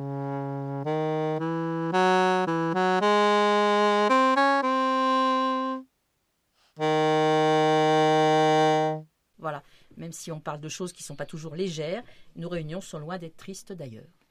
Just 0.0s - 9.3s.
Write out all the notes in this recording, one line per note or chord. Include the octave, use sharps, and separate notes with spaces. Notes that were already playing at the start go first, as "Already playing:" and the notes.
Already playing: C#3
D#3
E3
F#3
E3
F#3
G#3
C4
C#4
C4
D#3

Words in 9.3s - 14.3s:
Voilà, même si on parle de choses qui ne sont pas toujours légères, nos réunions sont loin d'être tristes d'ailleurs.